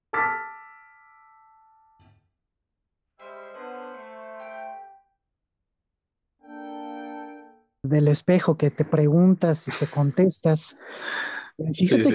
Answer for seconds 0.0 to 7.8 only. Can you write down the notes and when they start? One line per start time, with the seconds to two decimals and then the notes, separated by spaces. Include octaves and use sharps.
0.13 A5 D6 E6 F6 A6 B6
3.19 G3 G#3 C5 E5 C6
3.54 D3 B3 C#4
3.94 A3 C#6
4.40 G4 G5
6.42 A#3 D4 A4 G5